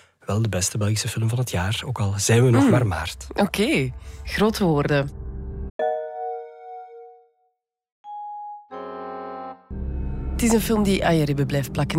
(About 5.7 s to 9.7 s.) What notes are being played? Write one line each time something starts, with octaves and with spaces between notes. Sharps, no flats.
A#4 D#5 F#5
G#5
F#2 C4 G#4 C#5 G5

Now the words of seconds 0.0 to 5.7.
wel de beste Belgische film van het jaar. Ook al zijn we nog maar maart. Oké, grote woorden.